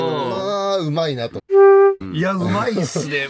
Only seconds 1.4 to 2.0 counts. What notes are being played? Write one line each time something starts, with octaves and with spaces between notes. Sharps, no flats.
G4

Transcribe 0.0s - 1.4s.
まあ、うまいなと。